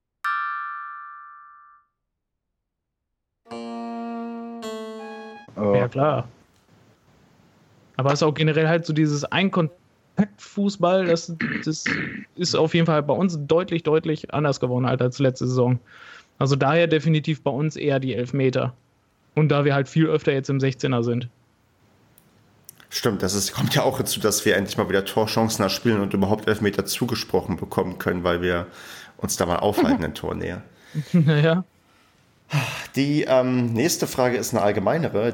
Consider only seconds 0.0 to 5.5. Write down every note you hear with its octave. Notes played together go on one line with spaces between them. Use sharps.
D6 E6 F6 G6 A6
A#2 A#3
A3 E5
G#5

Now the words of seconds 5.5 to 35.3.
Also ja, klar. Aber es ist auch generell halt so dieses Einkontaktfußball, das, das ist auf jeden Fall bei uns deutlich, deutlich anders geworden halt als letzte Saison. Also daher definitiv bei uns eher die Elfmeter. Und da wir halt viel öfter jetzt im 16er sind. Stimmt, das ist, kommt ja auch dazu, dass wir endlich mal wieder Torchancen erspielen und überhaupt Elfmeter zugesprochen bekommen können, weil wir uns da mal aufhalten in Tornähe. Naja. Die ähm, nächste Frage ist eine allgemeinere.